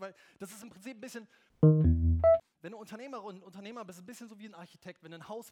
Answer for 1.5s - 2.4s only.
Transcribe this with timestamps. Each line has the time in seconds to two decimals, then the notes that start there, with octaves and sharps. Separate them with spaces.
1.63 D#3
1.84 E2
2.24 E5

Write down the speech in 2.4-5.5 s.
wenn du Unternehmerin Unternehmer bist, ein bisschen so wie ein Architekt, wenn du ein Haus